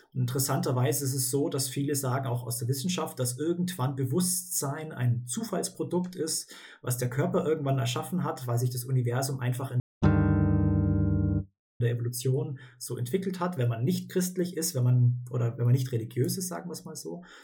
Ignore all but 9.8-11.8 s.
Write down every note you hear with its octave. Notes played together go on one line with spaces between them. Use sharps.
D2 G2 D3 D#3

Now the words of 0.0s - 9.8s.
Und interessanterweise ist es so, dass viele sagen, auch aus der Wissenschaft, dass irgendwann Bewusstsein ein Zufallsprodukt ist, was der Körper irgendwann erschaffen hat, weil sich das Universum einfach in